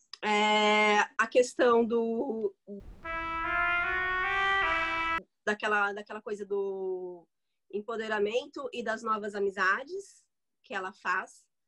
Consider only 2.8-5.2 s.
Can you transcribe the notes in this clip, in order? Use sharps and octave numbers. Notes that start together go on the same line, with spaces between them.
E4
F4
F#4
G4
E4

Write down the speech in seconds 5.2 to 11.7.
daquela, daquela coisa do empoderamento e das novas amizades que ela faz